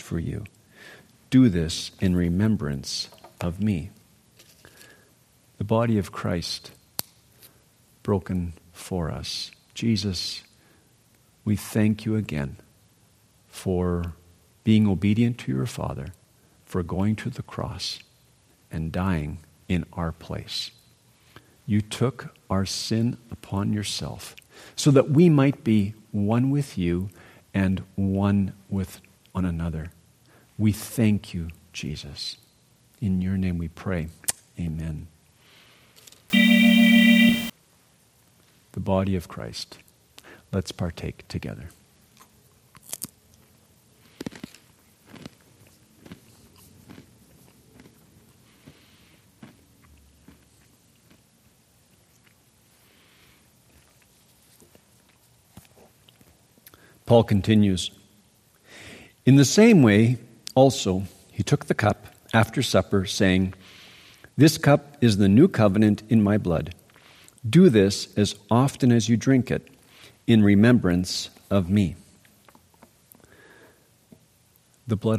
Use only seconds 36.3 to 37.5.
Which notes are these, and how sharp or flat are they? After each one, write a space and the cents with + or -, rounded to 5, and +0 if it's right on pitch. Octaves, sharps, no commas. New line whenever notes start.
G3 +0 A#3 -15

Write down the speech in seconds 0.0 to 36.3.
for you. Do this in remembrance of me. The body of Christ broken for us. Jesus we thank you again for being obedient to your Father, for going to the cross and dying in our place. You took our sin upon yourself so that we might be one with you and one with one another. We thank you, Jesus. In your name we pray. Amen.